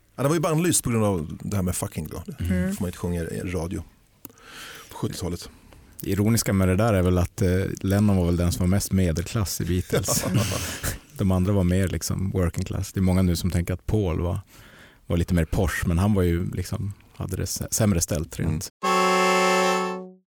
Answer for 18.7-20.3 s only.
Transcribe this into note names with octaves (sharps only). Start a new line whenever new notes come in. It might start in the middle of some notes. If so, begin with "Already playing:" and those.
F#3 C4 A4 C#5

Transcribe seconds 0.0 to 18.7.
Ja, den var ju bannlyst på grund av det här med fucking då. Det Mm. får man inte sjunga i radio. På 70-talet. Det ironiska med det där är väl att eh, Lennon var väl den som var mest medelklass i Beatles. De andra var mer liksom working class. Det är många nu som tänker att Paul var, var lite mer posh, men han var ju liksom, hade det sä- sämre ställt rent,